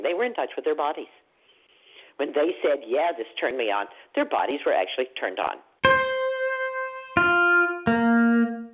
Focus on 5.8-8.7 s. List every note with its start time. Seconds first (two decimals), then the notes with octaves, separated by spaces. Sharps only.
5.85 C5
7.17 F4
7.87 A#3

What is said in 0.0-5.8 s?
They were in touch with their bodies. When they said, Yeah, this turned me on, their bodies were actually turned on.